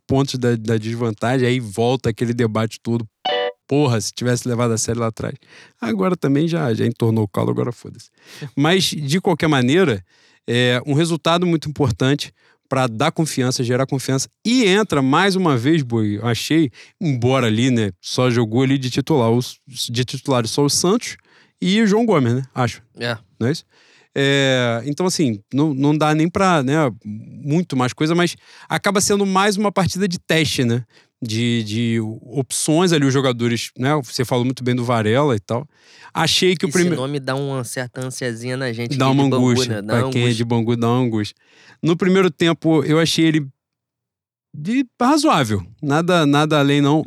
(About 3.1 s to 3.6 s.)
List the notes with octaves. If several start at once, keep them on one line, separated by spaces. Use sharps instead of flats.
B4 D5 F#5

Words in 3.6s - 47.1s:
Porra, se tivesse levado a série lá atrás. Agora também já, já entornou o calo, agora foda-se. Mas, de qualquer maneira, é um resultado muito importante para dar confiança, gerar confiança. E entra mais uma vez, Boi, achei, embora ali, né, só jogou ali de titular, os, de titular só o Santos e o João Gomes, né? Acho. É. Não é isso? É, então, assim, não, não dá nem pra né, muito mais coisa, mas acaba sendo mais uma partida de teste, né? De, de opções ali, os jogadores, né? Você falou muito bem do Varela e tal. Achei que Esse o primeiro. Esse nome dá uma certa ansiazinha na gente. Dá uma angústia. Bangu, né? pra quem é de Bangu, dá uma angústia. No primeiro tempo, eu achei ele de razoável. Nada, nada além, não.